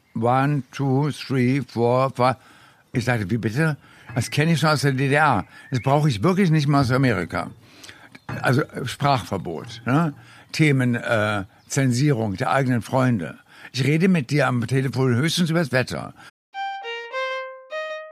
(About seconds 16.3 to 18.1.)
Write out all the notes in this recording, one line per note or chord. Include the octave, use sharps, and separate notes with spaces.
G5
A#4
C5
D#5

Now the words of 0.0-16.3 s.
one, two, three, four, five. Ich sagte, wie bitte? Das kenne ich schon aus der DDR. Das brauche ich wirklich nicht mal aus Amerika. Also Sprachverbot, ne? Themen, äh, Zensierung der eigenen Freunde. Ich rede mit dir am Telefon höchstens über das Wetter.